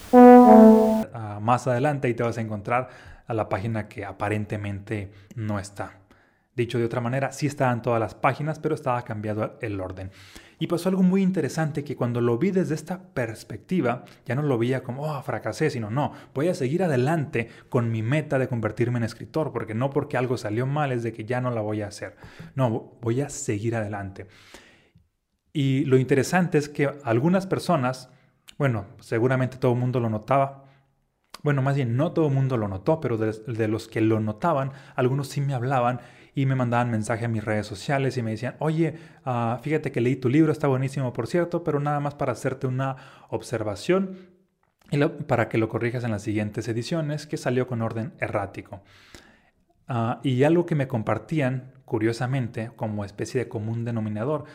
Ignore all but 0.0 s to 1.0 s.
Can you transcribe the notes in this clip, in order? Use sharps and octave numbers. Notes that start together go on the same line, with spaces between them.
B3
A3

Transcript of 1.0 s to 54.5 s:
más adelante y te vas a encontrar a la página que aparentemente no está. Dicho de otra manera, sí estaban todas las páginas, pero estaba cambiado el orden. Y pasó algo muy interesante que cuando lo vi desde esta perspectiva, ya no lo veía como, oh, fracasé, sino no, voy a seguir adelante con mi meta de convertirme en escritor, porque no porque algo salió mal es de que ya no la voy a hacer. No, voy a seguir adelante. Y lo interesante es que algunas personas, bueno, seguramente todo el mundo lo notaba, bueno, más bien no todo el mundo lo notó, pero de, de, los que lo notaban, algunos sí me hablaban y me mandaban mensaje a mis redes sociales y me decían, oye, uh, fíjate que leí tu libro, está buenísimo por cierto, pero nada más para hacerte una observación y lo, para que lo corrijas en las siguientes ediciones, que salió con orden errático. Ah, y algo que me compartían, curiosamente, como especie de común denominador.